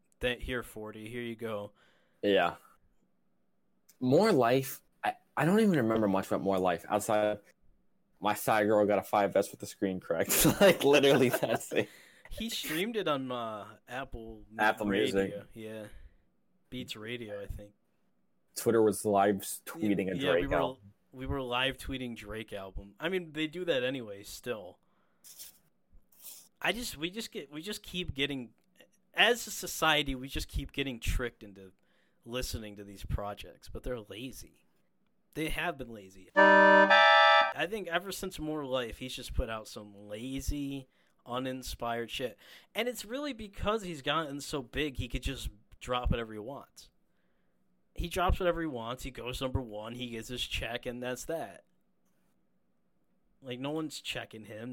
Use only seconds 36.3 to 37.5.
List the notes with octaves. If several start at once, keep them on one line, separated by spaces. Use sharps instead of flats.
G3 D#4 D5
D5 E5 G5 G#5 A#5 D6